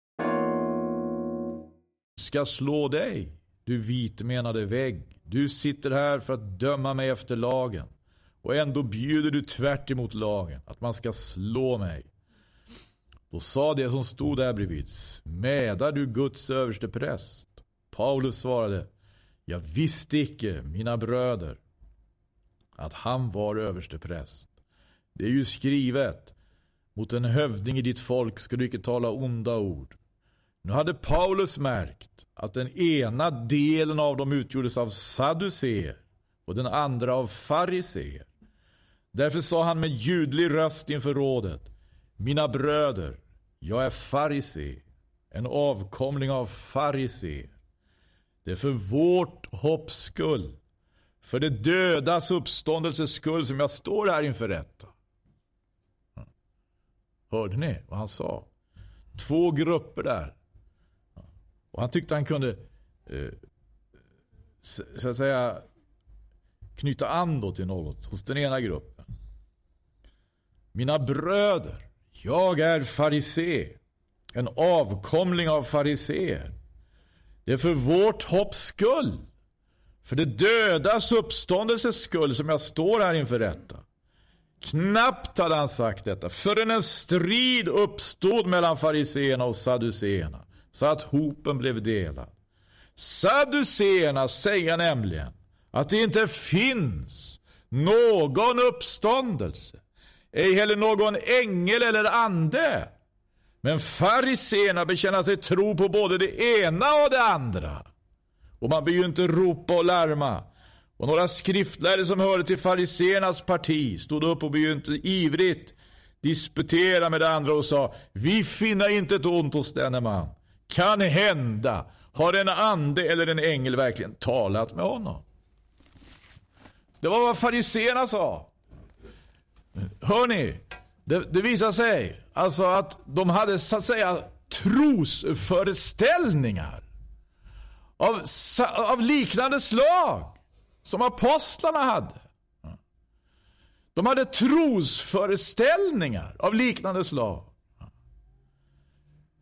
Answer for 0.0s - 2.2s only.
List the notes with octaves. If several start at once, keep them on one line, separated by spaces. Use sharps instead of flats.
E2 A#3 D#4 F4 C#5 F#5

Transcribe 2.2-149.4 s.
ska slå dig, du vitmenade vägg. Du sitter här för att döma mig efter lagen. Och ändå bjuder du tvärt emot lagen, att man ska slå mig. Då sa det som stod där bredvid, smädar du Guds överste präst? Paulus svarade, jag visste icke, mina bröder, att han var överste präst. Det är ju skrivet, mot en hövding i ditt folk ska du icke tala onda ord. Nu hade Paulus märkt att den ena delen av dem utgjordes av sadduceer och den andra av fariseer. Därför sa han med ljudlig röst inför rådet. Mina bröder, jag är farise, en avkomling av fariseer. Det är för vårt hopps skull, för det dödas uppståndelses skull som jag står här inför rätta. Hörde ni vad han sa? Två grupper där. Och han tyckte han kunde eh, så att säga knyta an då till något hos den ena gruppen. Mina bröder, jag är farisé, en avkomling av fariseer. Det är för vårt hopps skull, för det dödas uppståndelses skull som jag står här inför rätta. Knappt hade han sagt detta förrän en strid uppstod mellan fariseerna och saduceerna så att hopen blev delad. Saduceerna säger nämligen att det inte finns någon uppståndelse, ej heller någon ängel eller ande. Men fariséerna bekänner sig tro på både det ena och det andra. Och man behöver ju inte ropa och larma. Och några skriftlärare som hörde till fariséernas parti stod upp och begynte ivrigt disputera med de andra och sa Vi finner inte ett ont hos denne man. Kan hända har en ande eller en ängel verkligen talat med honom. Det var vad fariséerna sa. Hör ni? Det, det visar sig alltså att de hade så att säga trosföreställningar av, av liknande slag som apostlarna hade. De hade trosföreställningar av liknande slag.